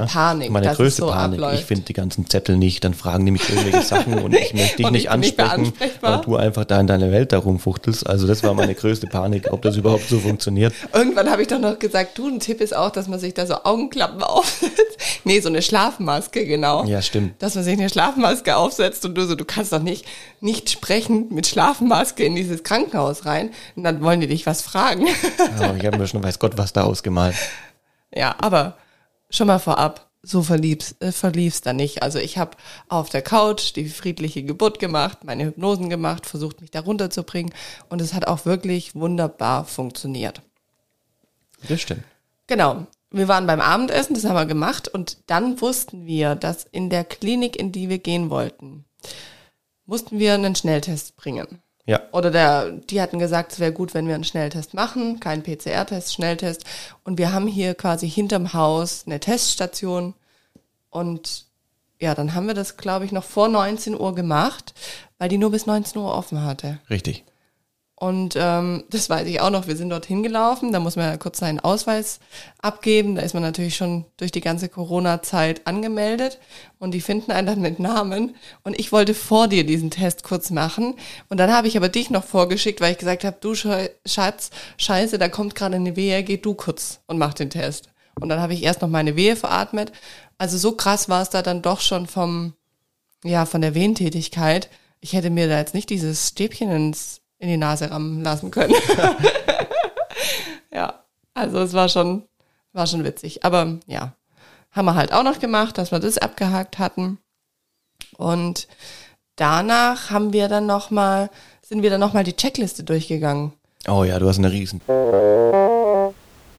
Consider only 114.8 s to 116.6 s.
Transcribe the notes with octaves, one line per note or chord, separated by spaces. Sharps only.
C3
A#2
G2
G#2
A#2
G3
A#3
G#3
G3